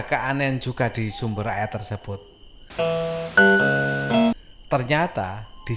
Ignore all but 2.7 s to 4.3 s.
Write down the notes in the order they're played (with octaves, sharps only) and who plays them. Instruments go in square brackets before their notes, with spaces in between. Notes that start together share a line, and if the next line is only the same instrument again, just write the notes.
[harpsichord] E3
[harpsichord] G2 [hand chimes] F#6
[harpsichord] C#2
A#2 E5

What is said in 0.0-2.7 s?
keanehan juga di sumber air tersebut